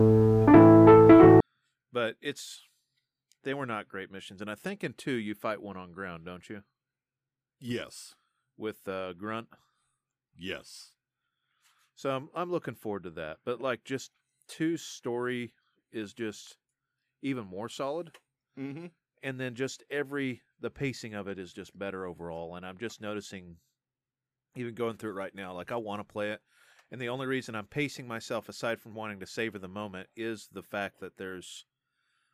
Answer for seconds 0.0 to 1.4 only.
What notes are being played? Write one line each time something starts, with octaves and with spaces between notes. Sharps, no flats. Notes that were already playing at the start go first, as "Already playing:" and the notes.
Already playing: A2 A3
D4
A2 E3 A3 E4
A4
E4
A2 E3 A3 F#4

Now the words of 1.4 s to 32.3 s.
but it's they were not great missions, and I think in two you fight one on ground, don't you? Yes. With uh, grunt. Yes. So I'm I'm looking forward to that. But like just two story is just even more solid. Mm-hmm. And then just every the pacing of it is just better overall. And I'm just noticing even going through it right now, like I want to play it. And the only reason I'm pacing myself aside from wanting to savor the moment is the fact that there's